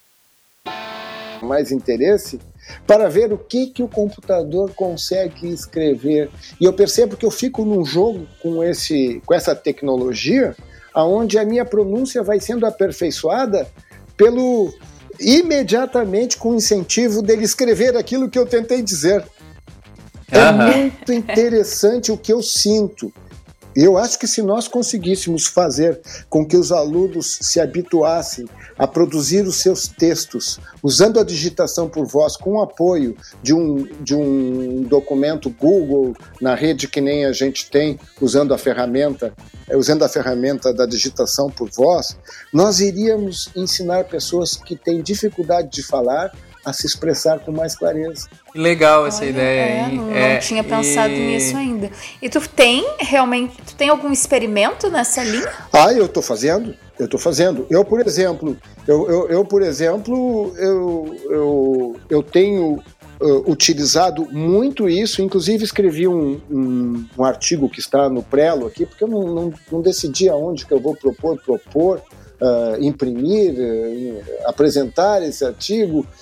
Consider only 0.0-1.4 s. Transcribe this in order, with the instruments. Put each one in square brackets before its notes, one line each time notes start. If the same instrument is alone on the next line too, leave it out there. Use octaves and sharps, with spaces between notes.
[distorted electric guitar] A3 F4 [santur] A4 F#5